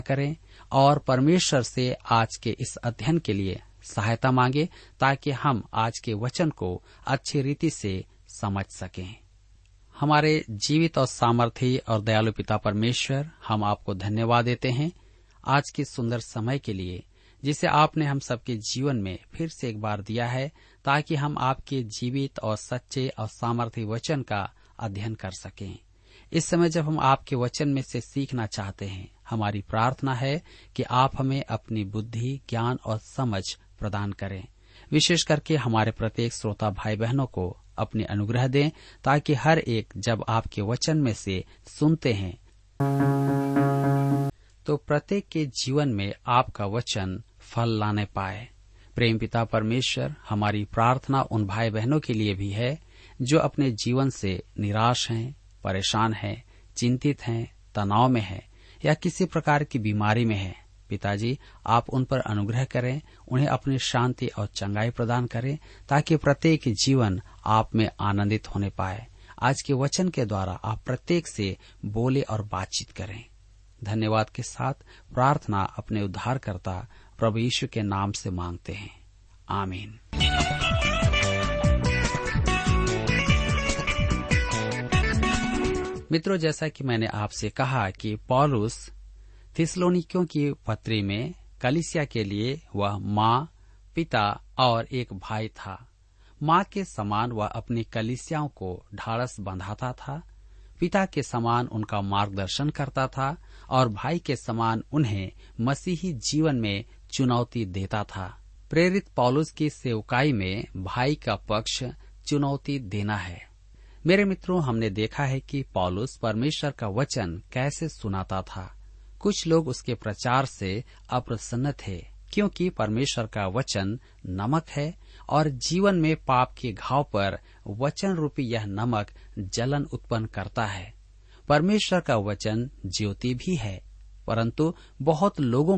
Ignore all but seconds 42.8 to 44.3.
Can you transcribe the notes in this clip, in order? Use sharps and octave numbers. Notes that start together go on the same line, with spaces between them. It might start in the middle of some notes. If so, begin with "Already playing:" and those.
Already playing: C#3
C#3
C#3
C#3
C#3
C#3